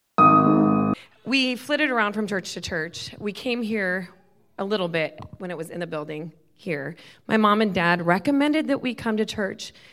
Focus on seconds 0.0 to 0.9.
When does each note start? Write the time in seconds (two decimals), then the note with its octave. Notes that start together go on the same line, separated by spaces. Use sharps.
0.18 G#1 D#6
0.46 G#2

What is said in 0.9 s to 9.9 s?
We flitted around from church to church. We came here a little bit when it was in the building here. My mom and dad recommended that we come to church